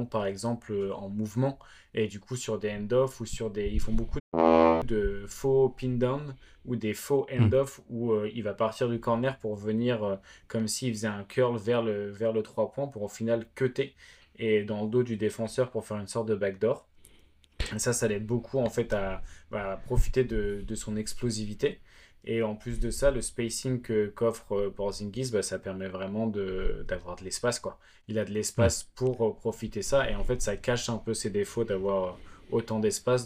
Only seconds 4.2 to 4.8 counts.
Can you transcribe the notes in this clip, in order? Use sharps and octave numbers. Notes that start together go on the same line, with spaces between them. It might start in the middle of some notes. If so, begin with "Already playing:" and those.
E2